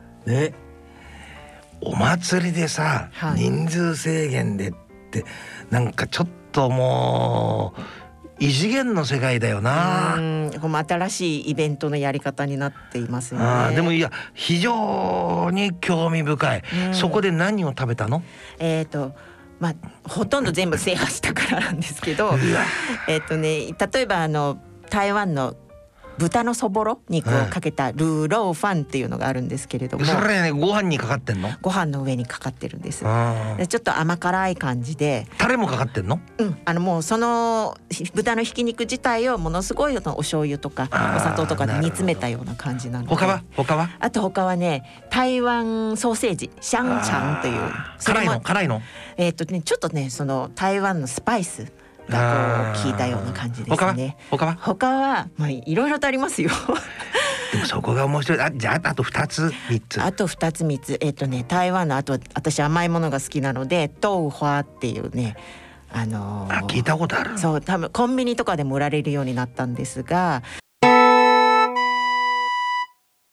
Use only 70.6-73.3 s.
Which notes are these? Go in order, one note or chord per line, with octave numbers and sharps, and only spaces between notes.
B3 A4 E6
B5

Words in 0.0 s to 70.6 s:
ねお祭りでさ、はい、人数制限でってなんかちょっともう。異次元の世界だよな。うん、新しいイベントのやり方になっていますよね。あでもいや非常に興味深い。うん、そこで何を食べたの？えっ、ー、と。まあ、ほとんど全部制覇したからなんですけどえっとね例えばあの台湾の豚のそぼろ肉をかけたルーローファンっていうのがあるんですけれども、それねご飯にかかってんの？ご飯の上にかかってるんです。でちょっと甘辛い感じで。タレもかかってんの？うんあのもうその豚のひき肉自体をものすごいお醤油とかお砂糖とかで煮詰めたような感じなので。他は？他は？あと他はね台湾ソーセージシャンチャンという。辛いの？辛いの？えっ、とねちょっとねその台湾のスパイスがこう聞いたような感じですね。他は？他は？まあいろいろとありますよ。でもそこが面白い。あじゃああと二つ三つ。あと二つ三つ。えっ、ー、とね台湾のあと私甘いものが好きなので豆花っていうね。あのー、あ聞いたことあるそう多分コンビニとかでも売られるようになったんですが